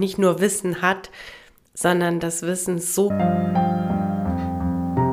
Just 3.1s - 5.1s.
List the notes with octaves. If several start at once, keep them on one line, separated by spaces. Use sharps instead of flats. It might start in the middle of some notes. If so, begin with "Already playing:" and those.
Already playing: G2 D#5
F3 F5
F3 G5
G2
F2
F2
C3 A#5